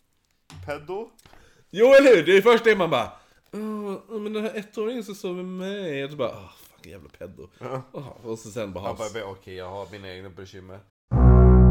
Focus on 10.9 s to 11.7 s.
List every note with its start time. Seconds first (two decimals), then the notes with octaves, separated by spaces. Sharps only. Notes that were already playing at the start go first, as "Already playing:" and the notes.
11.13 B1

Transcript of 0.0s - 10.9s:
Pedo? jo, eller hur? Det är först det man bara... "Åh, men den här ettåringen som sover med mig. Och så bara... Åh, fucking jävla pedo. Åh, och så sen bara... Han bara, okej jag har mina egna bekymmer.